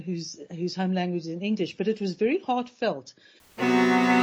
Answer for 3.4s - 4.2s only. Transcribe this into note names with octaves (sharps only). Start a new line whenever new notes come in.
C3 F#3 B3 F#4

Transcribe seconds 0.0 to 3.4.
whose whose home language is English, but it was very heartfelt,